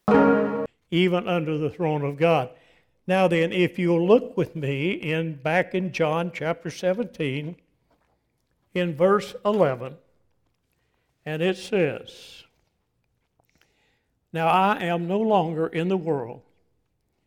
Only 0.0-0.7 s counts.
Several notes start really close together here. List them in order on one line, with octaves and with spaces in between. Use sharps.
G#3 A#4 C#4